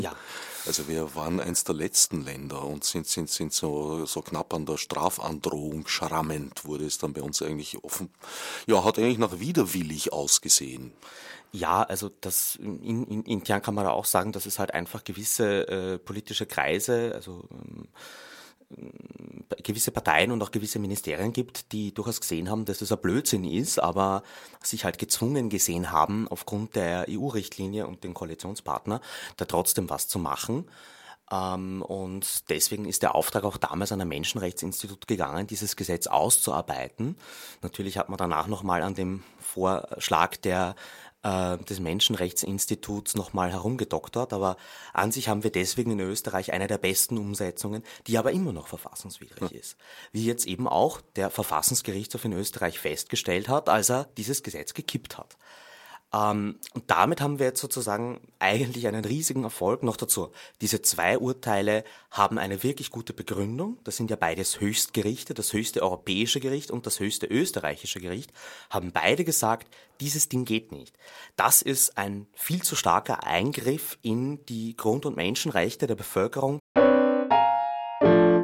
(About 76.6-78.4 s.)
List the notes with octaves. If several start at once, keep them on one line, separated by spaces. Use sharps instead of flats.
C4 D4 B4 C#5
F5 G#5 A#5
F3 A3 D4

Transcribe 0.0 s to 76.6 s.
Ja. Also wir waren eins der letzten Länder und sind, sind, sind so, so knapp an der Strafandrohung schrammend, wurde es dann bei uns eigentlich offen. Ja, hat eigentlich nach widerwillig ausgesehen. Ja, also das in, in, intern kann man auch sagen, dass es halt einfach gewisse äh, politische Kreise, also ähm, gewisse Parteien und auch gewisse Ministerien gibt, die durchaus gesehen haben, dass das ein Blödsinn ist, aber sich halt gezwungen gesehen haben, aufgrund der EU-Richtlinie und den Koalitionspartner, da trotzdem was zu machen. Ähm, und deswegen ist der Auftrag auch damals an ein Menschenrechtsinstitut gegangen, dieses Gesetz auszuarbeiten. Natürlich hat man danach nochmal an dem Vorschlag der äh, des Menschenrechtsinstituts nochmal herumgedoktert, aber an sich haben wir deswegen in Österreich eine der besten Umsetzungen, die aber immer noch verfassungswidrig ja. ist. Wie jetzt eben auch der Verfassungsgerichtshof in Österreich festgestellt hat, als er dieses Gesetz gekippt hat. Ähm, und damit haben wir jetzt sozusagen eigentlich einen riesigen Erfolg. Noch dazu, diese zwei Urteile haben eine wirklich gute Begründung. Das sind ja beides Höchstgerichte, das höchste europäische Gericht und das höchste österreichische Gericht, haben beide gesagt, dieses Ding geht nicht. Das ist ein viel zu starker Eingriff in die Grund- und Menschenrechte der Bevölkerung.